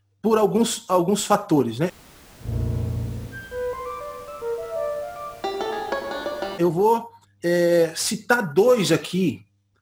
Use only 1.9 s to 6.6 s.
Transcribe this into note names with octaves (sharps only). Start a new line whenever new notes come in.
F1 A#1
G6
B4
C6
D6
D5
E6
A#4
E5
D5
F5
D6
G4
A4
G#4
C#5
D4
D5
G3